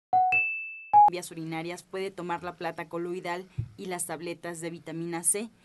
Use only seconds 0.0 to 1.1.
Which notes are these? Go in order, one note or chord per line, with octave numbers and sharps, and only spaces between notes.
F#5
E7
G#5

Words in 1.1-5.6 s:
vías urinarias puede tomar la plata coloidal y las tabletas de vitamina C.